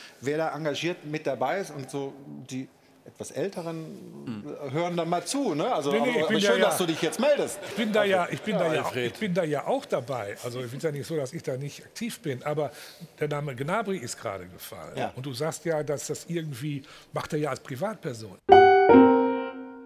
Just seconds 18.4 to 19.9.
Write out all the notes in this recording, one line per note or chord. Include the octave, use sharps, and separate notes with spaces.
G4 F#5
C4 A#4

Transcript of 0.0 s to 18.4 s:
wer da engagiert mit dabei ist und so die etwas Älteren äh, hören dann mal zu. Ne? Also Nee, nee, aber, ich aber bin schön, ja- dass du dich jetzt meldest. Ich bin da ja, ich bin da Ja, ja, auch, Alfred. ich bin da ja auch dabei. Also ich finde ja nicht so, dass ich da nicht aktiv bin. Aber der Name Gnabry ist gerade gefallen. Ja. Und du sagst ja, dass das irgendwie macht er ja als Privatperson.